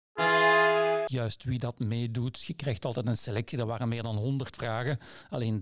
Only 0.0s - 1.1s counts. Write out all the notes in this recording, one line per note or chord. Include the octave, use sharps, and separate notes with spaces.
E3 F4 G#4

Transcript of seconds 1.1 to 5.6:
juist wie dat meedoet. Je krijgt altijd een selectie. Er waren meer dan 100 vragen. Alleen